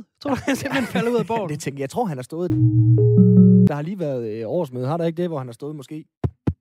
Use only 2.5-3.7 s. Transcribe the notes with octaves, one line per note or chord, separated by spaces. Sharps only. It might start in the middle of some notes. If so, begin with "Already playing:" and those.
Already playing: B2 D#4
A#2
A#2
G#4
F#3
F#3